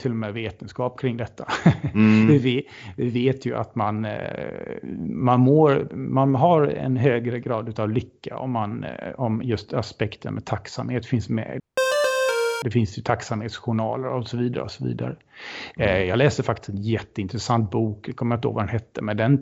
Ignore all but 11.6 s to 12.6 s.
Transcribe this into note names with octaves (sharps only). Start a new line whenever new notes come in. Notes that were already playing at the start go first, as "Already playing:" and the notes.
C5
D5
C5
A#4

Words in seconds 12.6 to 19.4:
Det finns ju tacksamhetsjournaler och så vidare. och så vidare. Mm. Jag läste faktiskt en jätteintressant bok, jag kommer inte ihåg vad den hette, men den